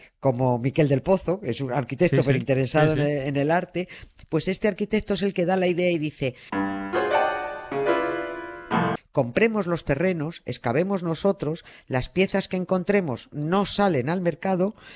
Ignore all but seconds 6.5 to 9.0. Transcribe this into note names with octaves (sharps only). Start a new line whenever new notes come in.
G2
F4 F#4 G#4 C5 C#5 F#5
D5 D#5 F#5 G5 A5
C#3
E4 F4 B4 D5
C2 F2 A2